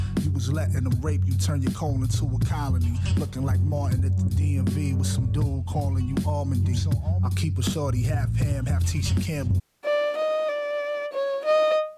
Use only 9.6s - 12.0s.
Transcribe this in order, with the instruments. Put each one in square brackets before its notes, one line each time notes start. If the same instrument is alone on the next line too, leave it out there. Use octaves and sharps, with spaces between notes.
[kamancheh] D5
D#5
D5
C#5
D#5